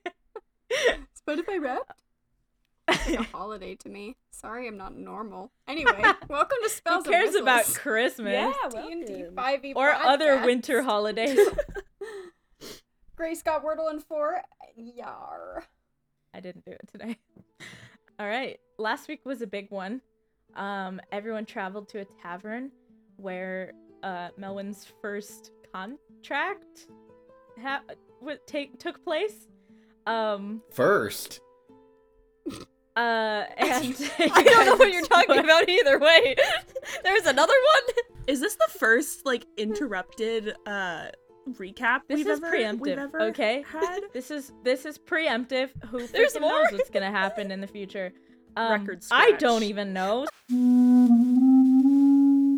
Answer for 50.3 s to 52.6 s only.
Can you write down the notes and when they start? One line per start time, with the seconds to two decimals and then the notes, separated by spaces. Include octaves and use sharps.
50.50 B3
51.07 A#3
51.21 B3
51.36 C4
51.65 C4
51.80 C#4